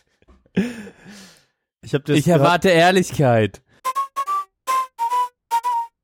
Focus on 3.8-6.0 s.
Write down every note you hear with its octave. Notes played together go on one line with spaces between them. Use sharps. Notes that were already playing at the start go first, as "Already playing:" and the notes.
C6
C#6
C#6
D6
C6
A#5
B5
A#5
B5
A#5